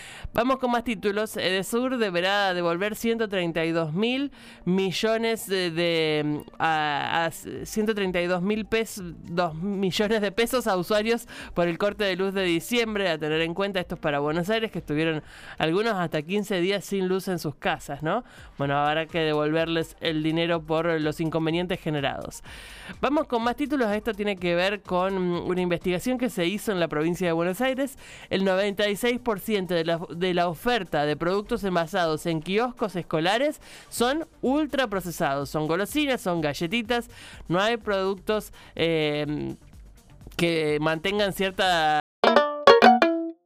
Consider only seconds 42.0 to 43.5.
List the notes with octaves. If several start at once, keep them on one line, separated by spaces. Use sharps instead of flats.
A#3 E4
D4
A#4 C#5
A#3 B4 F#5
E4